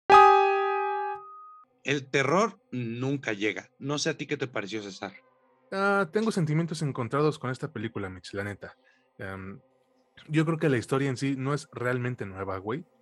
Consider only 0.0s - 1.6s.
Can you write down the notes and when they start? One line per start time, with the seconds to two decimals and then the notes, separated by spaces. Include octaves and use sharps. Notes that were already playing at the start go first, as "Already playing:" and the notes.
0.10 G4 G#5 D#6